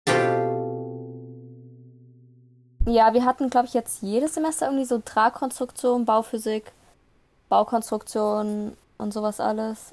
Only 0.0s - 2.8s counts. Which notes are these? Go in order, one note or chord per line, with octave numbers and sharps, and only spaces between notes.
B2 C4 F4 G4 A4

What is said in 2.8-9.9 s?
Ja, wir hatten, glaube ich, jetzt jedes Semester irgendwie so Tragkonstruktion, Bauphysik, Baukonstruktion und sowas alles.